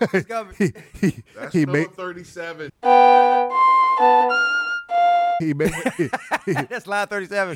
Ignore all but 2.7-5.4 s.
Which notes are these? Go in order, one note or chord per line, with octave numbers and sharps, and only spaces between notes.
B3 G5
C6
B3 A5
F6
F5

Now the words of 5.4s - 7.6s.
he made That's line thirty-seven.